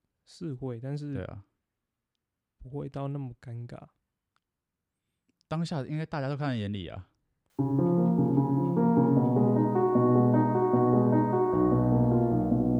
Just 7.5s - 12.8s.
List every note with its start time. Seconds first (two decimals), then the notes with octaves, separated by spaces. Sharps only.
7.59 C#3
7.79 F3
7.98 A#3
8.18 C#3
8.37 C#3
8.58 F3
8.77 A#3
8.97 C#3
9.16 B2
9.36 G#3
9.56 D#4
9.75 F#4
9.95 B2
10.15 G#3
10.34 D#4
10.54 F#4
10.73 B2
10.93 G#3
11.12 D#4
11.33 F#4
11.53 B1
11.72 B2
11.92 A#3
12.11 F4
12.31 B1
12.51 B2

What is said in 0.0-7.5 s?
是会，但是对啊，不会到那么尴尬。当下应该大家都看在眼里啊，